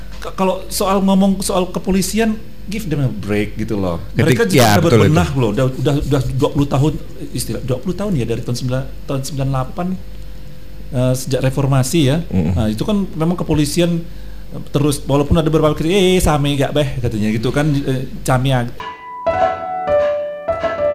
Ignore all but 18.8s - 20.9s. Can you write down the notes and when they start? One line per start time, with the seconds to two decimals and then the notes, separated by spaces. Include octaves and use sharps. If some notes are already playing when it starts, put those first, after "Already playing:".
Already playing: B5
19.27 E5
19.33 F#5
19.41 E5
19.87 D5
20.48 E5
20.63 E5
20.78 D5